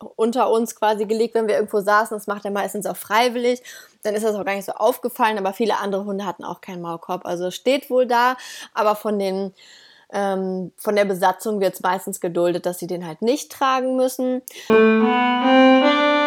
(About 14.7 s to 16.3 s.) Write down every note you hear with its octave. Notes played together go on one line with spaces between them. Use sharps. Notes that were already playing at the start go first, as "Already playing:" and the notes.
Already playing: A3
B3
C4
D4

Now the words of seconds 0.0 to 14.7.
unter uns quasi gelegt, wenn wir irgendwo saßen. Das macht er meistens auch freiwillig. Dann ist das auch gar nicht so aufgefallen, aber viele andere Hunde hatten auch keinen Maulkorb. Also steht wohl da, aber von den ähm, von der Besatzung wird es meistens geduldet, dass sie den halt nicht tragen müssen.